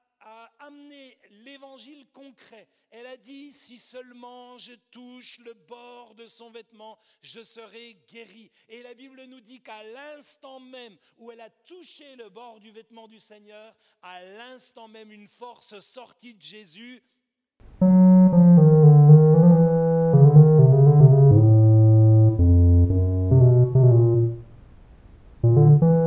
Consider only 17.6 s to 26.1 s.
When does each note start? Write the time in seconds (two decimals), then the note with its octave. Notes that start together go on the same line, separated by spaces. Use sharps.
17.81 F#3
18.32 F3
18.57 D#3
18.83 D3
19.09 D#3
19.34 E3
19.43 F3
19.52 E3
20.13 C#3
20.25 D3
20.36 D#3
20.59 C3
20.73 C#3
20.86 D3
21.00 C3
21.12 C#3
21.31 G#2
21.37 A2
22.39 F2
22.90 F#2
23.31 C3
23.41 B2
23.75 C3
23.83 B2
23.91 A#2
25.43 A#2
25.57 D3
25.82 E3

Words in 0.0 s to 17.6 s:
a amené l'évangile concret. Elle a dit, si seulement je touche le bord de son vêtement, je serai guéri. Et la Bible nous dit qu'à l'instant même où elle a touché le bord du vêtement du Seigneur, à l'instant même une force sortit de Jésus